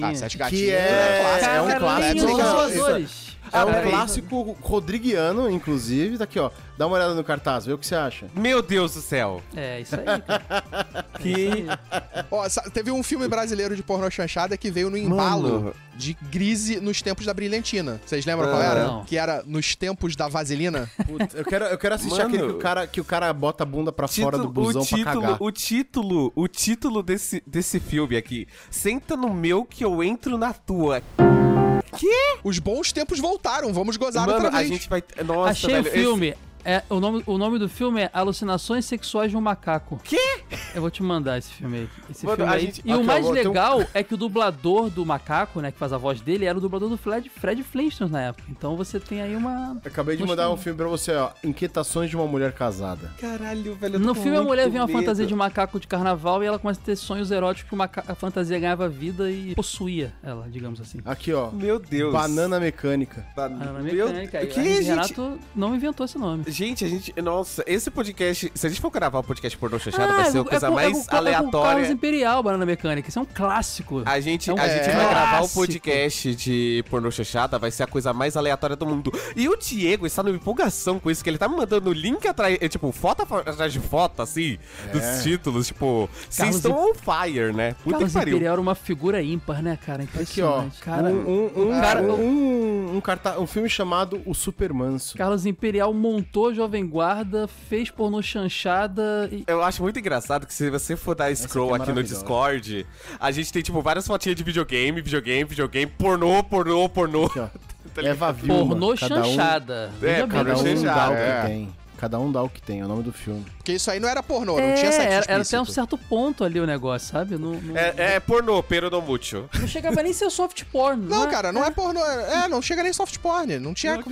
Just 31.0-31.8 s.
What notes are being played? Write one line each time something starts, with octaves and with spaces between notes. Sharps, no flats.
C#2 C3 G3 F4
G4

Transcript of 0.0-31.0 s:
Ah, Sete Gatinhos. Que é- é um Carlinhos clássico. É um peraí. clássico rodriguiano, inclusive. Tá aqui, ó. Dá uma olhada no cartaz, vê o que você acha. Meu Deus do céu. É, isso aí. cara. Que... Ó, sa- teve um filme brasileiro de pornô chanchada que veio no embalo Mano. de Grise nos tempos da Brilhantina. Vocês lembram qual Ah, era? não. Que era nos tempos da vaselina. Puta, eu quero, eu quero assistir Mano. aquele que o, cara, que o cara bota a bunda pra fora do busão o título, pra cagar. o título, o título desse, desse filme aqui. Senta no meu que eu entro na tua.